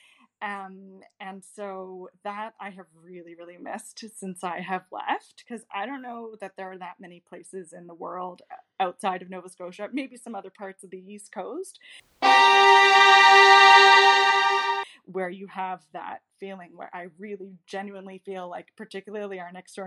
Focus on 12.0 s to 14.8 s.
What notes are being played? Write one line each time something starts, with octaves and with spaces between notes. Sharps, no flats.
G4 A#5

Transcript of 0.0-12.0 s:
um, and so that I have really, really missed since I have left because I don't know that there are that many places in the world uh, outside of Nova Scotia, maybe some other parts of the East Coast,